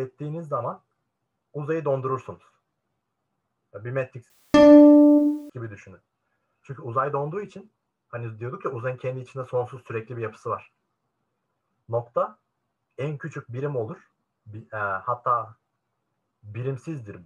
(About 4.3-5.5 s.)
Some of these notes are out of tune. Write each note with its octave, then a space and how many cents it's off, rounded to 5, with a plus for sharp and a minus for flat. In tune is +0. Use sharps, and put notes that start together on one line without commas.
D4 +5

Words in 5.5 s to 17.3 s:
gibi düşünün. Çünkü uzay donduğu için hani diyorduk ya uzayın kendi içinde sonsuz sürekli bir yapısı var. Nokta en küçük birim olur. Bir, e, hatta birimsizdir,